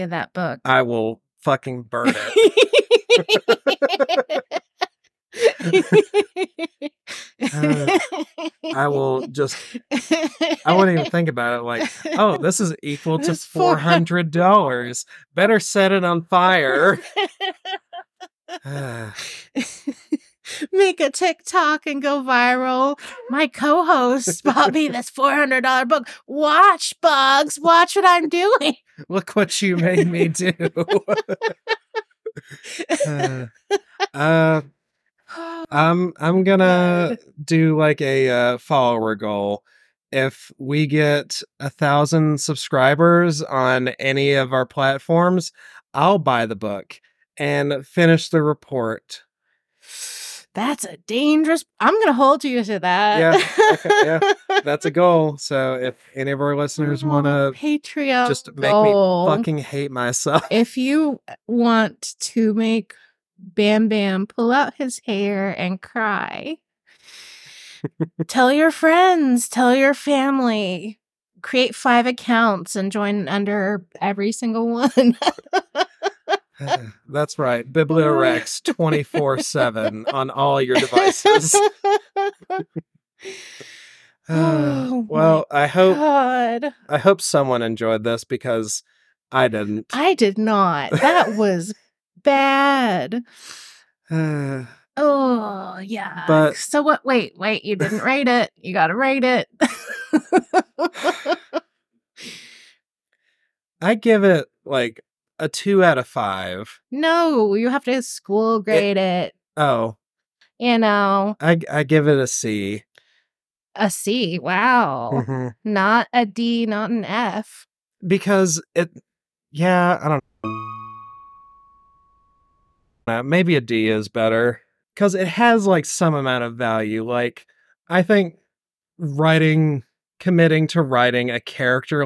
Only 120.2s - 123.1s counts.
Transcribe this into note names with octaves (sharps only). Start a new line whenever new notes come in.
A2 C#6 D#6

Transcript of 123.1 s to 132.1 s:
know maybe a d is better because it has like some amount of value like i think writing committing to writing a character